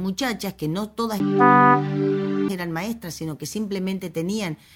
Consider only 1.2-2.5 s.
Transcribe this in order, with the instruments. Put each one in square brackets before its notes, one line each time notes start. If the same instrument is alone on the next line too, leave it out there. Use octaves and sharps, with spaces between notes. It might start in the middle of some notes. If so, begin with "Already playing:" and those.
Already playing: [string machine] D3 G3 D4 G4
[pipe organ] B3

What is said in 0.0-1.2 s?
muchachas, que no todas